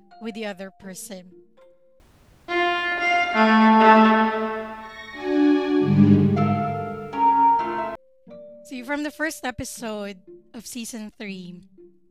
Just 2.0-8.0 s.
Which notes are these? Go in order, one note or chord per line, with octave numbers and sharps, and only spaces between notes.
F4
F5
A3
A3
C#6 A#6
D4 F#4 D5 G#5
G#2 D3 G3 G#3
A4 A#4 F5
C#4 A#4 A#5
A3 F4
E5